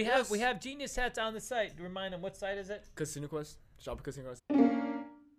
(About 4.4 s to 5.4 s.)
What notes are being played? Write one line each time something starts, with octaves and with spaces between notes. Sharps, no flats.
A#3 C#4 D4